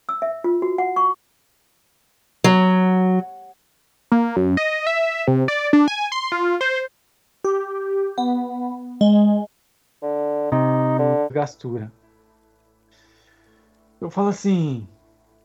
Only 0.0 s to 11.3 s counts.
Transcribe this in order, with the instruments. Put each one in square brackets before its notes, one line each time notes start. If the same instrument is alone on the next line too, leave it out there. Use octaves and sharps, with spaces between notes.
[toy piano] E6
E5
F4
F#4
F#5
C#6
[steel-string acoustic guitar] F#3
[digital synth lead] A#3
F#2
D#5
E5
C3
D5
D4
G#5
C6
F4
C5
[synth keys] G4
B3
G#3
[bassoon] D3
[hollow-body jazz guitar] C3 [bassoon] D#4
[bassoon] D3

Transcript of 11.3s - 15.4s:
gastura. Eu falo assim.